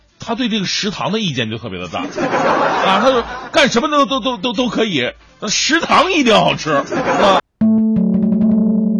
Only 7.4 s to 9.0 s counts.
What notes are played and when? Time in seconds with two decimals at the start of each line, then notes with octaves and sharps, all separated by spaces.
7.61 A3
7.78 A3
7.96 F#3
8.14 G3
8.23 A3
8.32 G3
8.41 A3
8.52 G3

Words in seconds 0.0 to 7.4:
他对这个食堂的意见就特别的大 啊，他说干什么都都都都都可以，那食堂一定要好吃啊。